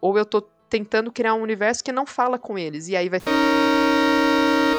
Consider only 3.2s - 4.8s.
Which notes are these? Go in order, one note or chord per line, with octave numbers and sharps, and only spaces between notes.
C#4 D#4 A#4